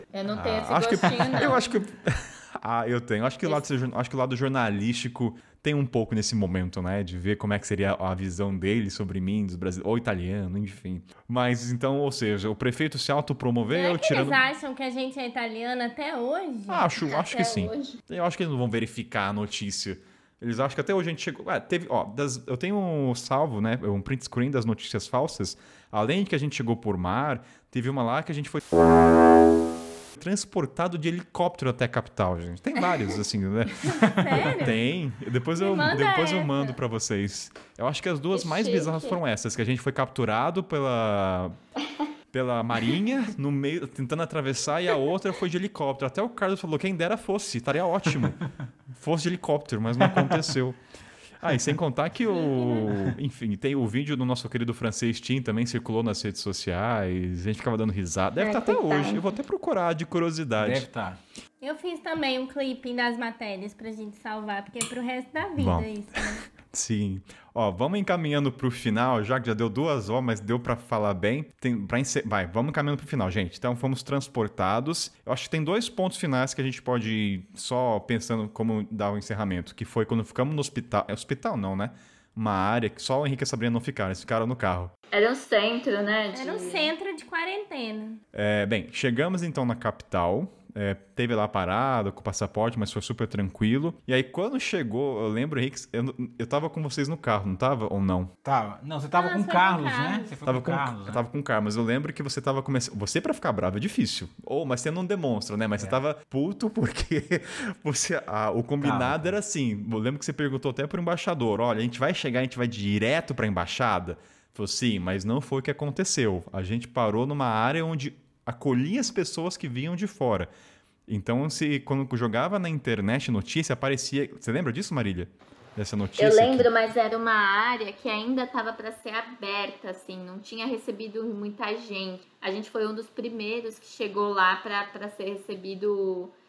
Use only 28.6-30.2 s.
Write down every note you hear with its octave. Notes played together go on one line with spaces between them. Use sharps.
E2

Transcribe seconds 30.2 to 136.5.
transportado de helicóptero até a capital, gente. Tem vários, assim, né? Sério? Tem. Depois Me eu, depois eu mando pra vocês. Eu acho que as duas Que mais chique. bizarras foram essas, que a gente foi capturado pela pela marinha no meio tentando atravessar e a outra foi de helicóptero. Até o Carlos falou quem dera fosse, estaria ótimo. fosse de helicóptero, mas não aconteceu. Ah, e sem contar que o. Enfim, tem o vídeo do nosso querido francês Tim também circulou nas redes sociais. A gente ficava dando risada. Deve estar até coitado. hoje. Eu vou até procurar de curiosidade. Deve tá. estar. Eu fiz também um clipe das matérias pra gente salvar, porque é pro resto da vida Bom. isso, né? Sim. Ó, vamos encaminhando pro final, já que já deu duas horas, mas deu pra falar bem. Tem, pra encer... Vai, vamos encaminhando pro final, gente. Então fomos transportados. Eu acho que tem dois pontos finais que a gente pode ir só pensando como dar o encerramento, que foi quando ficamos no hospital. É hospital não, né? Uma área que só o Henrique e a Sabrina não ficaram, eles ficaram no carro. Era um centro, né? de- Era um centro de quarentena. É, bem, chegamos então na capital. É, teve lá a parada com o passaporte, mas foi super tranquilo. E aí, quando chegou, eu lembro, Henrique, eu, eu tava com vocês no carro, não tava? Ou não? Tava. Não, você tava Ah, com o Carlos, o né? Carlos. Você foi Tava com com, o Carlos. né? tava com o Carlos, mas eu lembro que você tava começando. Você pra ficar bravo é difícil. Ou, mas você não demonstra, né? Mas você tava puto porque você, ah, o combinado Calma. era assim. Eu lembro que você perguntou até pro embaixador: olha, a gente vai chegar, a gente vai direto pra embaixada? Falou, sim, mas não foi o que aconteceu. A gente parou numa área onde acolhia as pessoas que vinham de fora. Então, se quando jogava na internet notícia, aparecia. Você lembra disso, Marília? Dessa notícia? Eu que- lembro, mas era uma área que ainda estava para ser aberta, assim, não tinha recebido muita gente. A gente foi um dos primeiros que chegou lá para ser recebido.